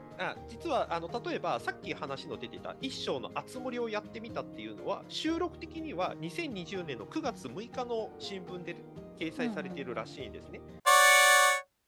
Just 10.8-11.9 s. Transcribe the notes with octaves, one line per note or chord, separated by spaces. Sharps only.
C#5 D5 F#5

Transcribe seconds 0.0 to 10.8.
あ実はあの例えばさっき話の出てた一章の「あつ森」をやってみたっていうのは収録的には2020年の9月6日の新聞で 掲載されているらしいんですね。